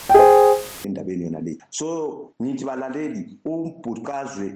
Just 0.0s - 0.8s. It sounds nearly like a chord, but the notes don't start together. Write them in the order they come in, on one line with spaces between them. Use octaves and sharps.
G5 G#4 C5